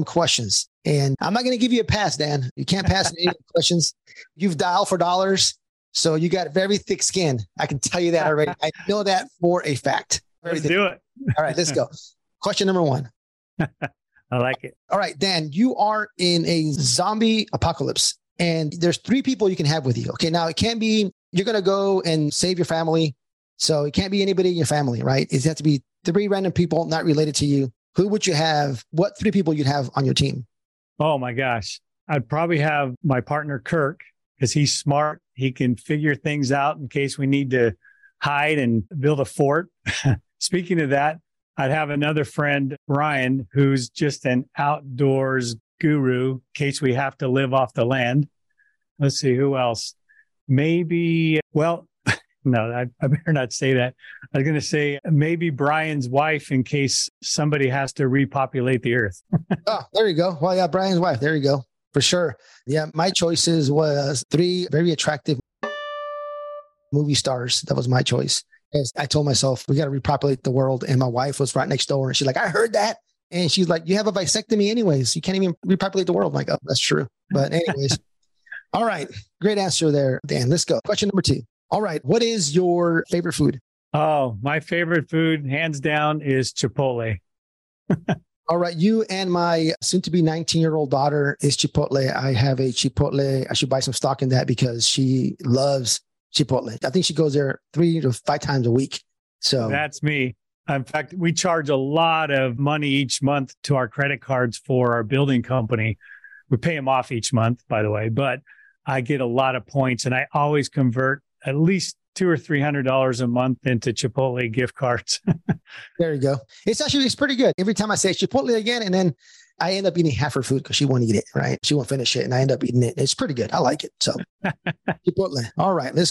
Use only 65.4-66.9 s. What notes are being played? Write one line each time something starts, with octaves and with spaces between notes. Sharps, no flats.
D5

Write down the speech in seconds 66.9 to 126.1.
movie stars. That was my choice. As I told myself, we got to repopulate the world. And my wife was right next door. And she's like, I heard that. And she's like, You have a vasectomy, anyways. You can't even repopulate the world. I'm like, Oh, that's true. But, anyways, all right. Great answer there, Dan. Let's go. Question number two. All right. What is your favorite food? Oh, my favorite food, hands down, is Chipotle. all right. You and my soon to be 19 year old daughter is Chipotle. I have a Chipotle. I should buy some stock in that because she loves Chipotle. I think she goes there three to five times a week. So that's me. In fact, we charge a lot of money each month to our credit cards for our building company. We pay them off each month, by the way, but I get a lot of points and I always convert at least two or three hundred dollars a month into Chipotle gift cards. there you go. It's actually it's pretty good. Every time I say Chipotle again, and then I end up eating half her food because she won't eat it, right? She won't finish it, and I end up eating it. It's pretty good. I like it. So Chipotle. All right, let's